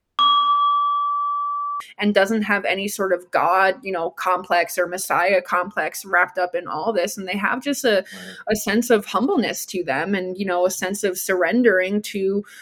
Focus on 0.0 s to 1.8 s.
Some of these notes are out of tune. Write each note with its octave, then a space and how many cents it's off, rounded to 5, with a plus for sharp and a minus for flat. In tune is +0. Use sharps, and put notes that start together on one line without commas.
D6 -25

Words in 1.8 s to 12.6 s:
and doesn't have any sort of god you know complex or messiah complex wrapped up in all this. And they have just a, a sense of humbleness to them and you know a sense of surrendering to